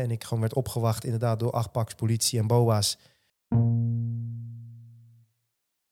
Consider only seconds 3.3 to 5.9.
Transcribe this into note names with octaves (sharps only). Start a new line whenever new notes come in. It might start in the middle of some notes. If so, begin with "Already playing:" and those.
A#2 A#3